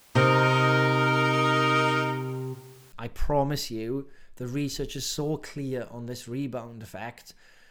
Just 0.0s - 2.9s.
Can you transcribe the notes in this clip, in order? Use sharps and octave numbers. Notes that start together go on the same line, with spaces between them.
C3 D#4 A#4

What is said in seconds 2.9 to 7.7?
I promise you, the research is so clear on this rebound effect